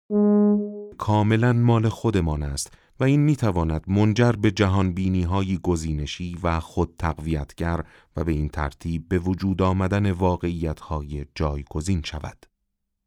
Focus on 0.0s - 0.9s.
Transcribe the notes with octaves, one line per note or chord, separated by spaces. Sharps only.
G#3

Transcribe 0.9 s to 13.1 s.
کاملا مال خودمان است و این می تواند منجر به جهان بینی های گزینشی و خود تقویتگر و به این ترتیب به وجود آمدن واقعیت های جایگزین شود.